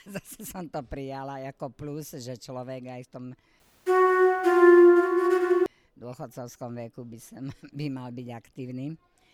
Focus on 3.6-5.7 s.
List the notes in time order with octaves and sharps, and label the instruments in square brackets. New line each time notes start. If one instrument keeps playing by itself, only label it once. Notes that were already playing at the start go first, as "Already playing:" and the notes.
[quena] F#4
F4
F4
F#4
F#4
F#4
F4
F#4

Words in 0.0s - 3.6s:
zase som to prijala ako plus, že človek aj v tom